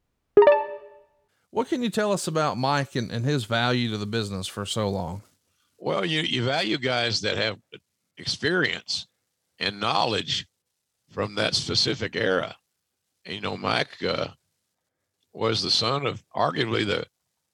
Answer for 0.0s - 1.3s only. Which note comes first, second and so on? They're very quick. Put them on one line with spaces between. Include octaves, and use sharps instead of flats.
G#4 A#5 D5 A5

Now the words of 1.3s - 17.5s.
What can you tell us about Mike and, and his value to the business for so long? Well, you, you value guys that have experience and knowledge from that specific era. And, you know, Mike uh, was the son of arguably the